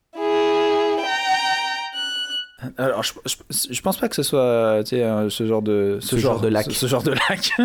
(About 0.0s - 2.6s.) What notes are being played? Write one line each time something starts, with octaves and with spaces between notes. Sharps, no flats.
E4 G#4
G5 A#5
F#6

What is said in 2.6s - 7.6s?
Alors, je, je- je pense pas que ce soit tu sais, un- ce genre de Ce genre de lac. Ce, ce genre de lac.